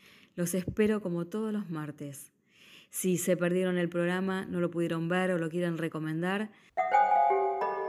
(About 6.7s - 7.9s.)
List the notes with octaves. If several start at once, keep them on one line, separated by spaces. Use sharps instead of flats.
E5 F#5 D#6
C5 C#5 G5 G#5 D#6
F5 G#5
G4
A4 D#5 B5